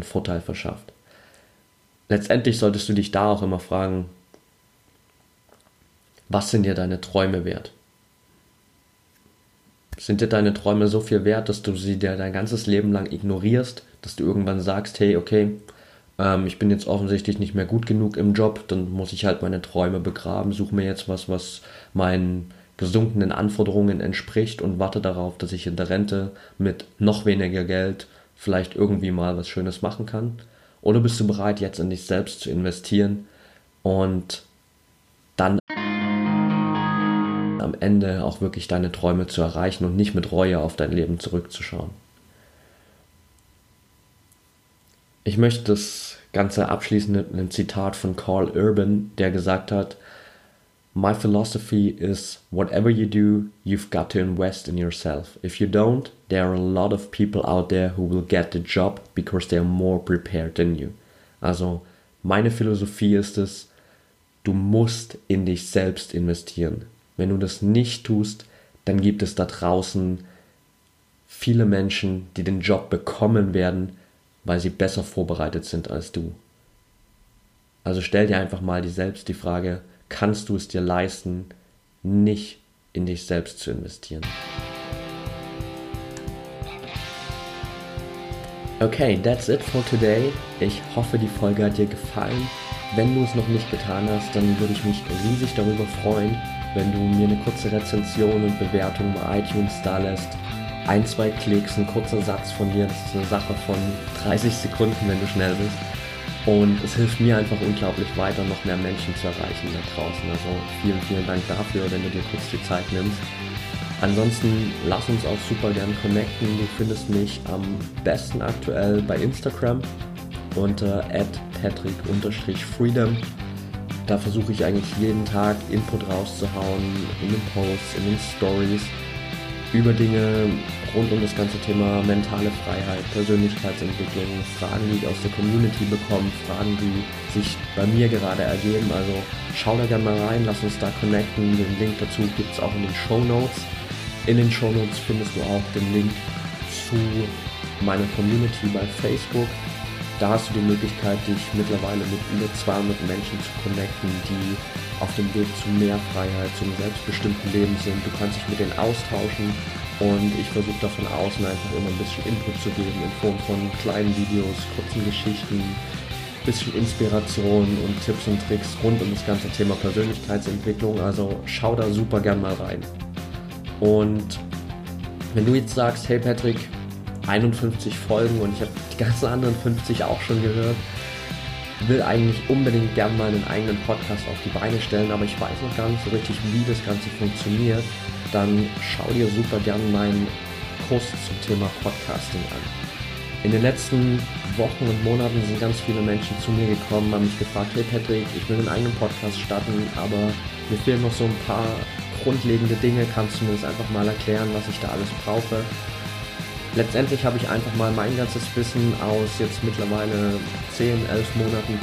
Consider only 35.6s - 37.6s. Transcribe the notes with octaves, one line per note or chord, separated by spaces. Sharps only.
D#4
G#2 F4
G#2
D#3
D#3
G#2 G#4
D#3
G#2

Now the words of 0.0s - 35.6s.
Vorteil verschafft. Letztendlich solltest du dich da auch immer fragen, was sind dir deine Träume wert? Sind dir deine Träume so viel wert, dass du sie dir dein ganzes Leben lang ignorierst, dass du irgendwann sagst, hey, okay, ähm, ich bin jetzt offensichtlich nicht mehr gut genug im Job, dann muss ich halt meine Träume begraben, suche mir jetzt was, was meinen gesunkenen Anforderungen entspricht und warte darauf, dass ich in der Rente mit noch weniger Geld vielleicht irgendwie mal was Schönes machen kann? Oder bist du bereit, jetzt in dich selbst zu investieren und dann